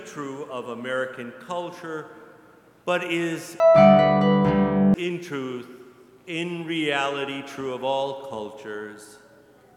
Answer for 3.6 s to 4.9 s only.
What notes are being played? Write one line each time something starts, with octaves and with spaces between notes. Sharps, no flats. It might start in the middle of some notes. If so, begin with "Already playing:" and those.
Already playing: E5 B5
D2 D3 G3 D5 F#5
B4
B4
D2 D3 G3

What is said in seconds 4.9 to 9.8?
in truth, in reality, true of all cultures.